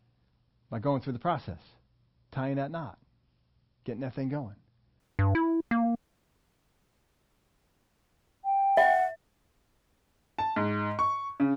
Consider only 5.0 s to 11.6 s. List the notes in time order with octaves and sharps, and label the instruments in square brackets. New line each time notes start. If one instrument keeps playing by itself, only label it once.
[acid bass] G2
E4
A#3
[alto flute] G5
[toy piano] E5 [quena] F#5
[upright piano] A5
G#2
C#6
C#3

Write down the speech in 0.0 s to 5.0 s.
By going through the process, tying that knot, getting that thing going.